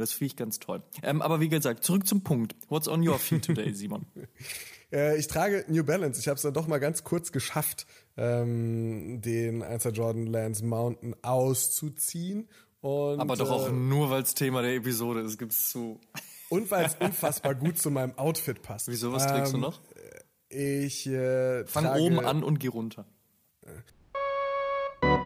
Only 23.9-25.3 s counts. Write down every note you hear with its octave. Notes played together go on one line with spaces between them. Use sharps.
C#5
D2 F#3 B3 B4 B5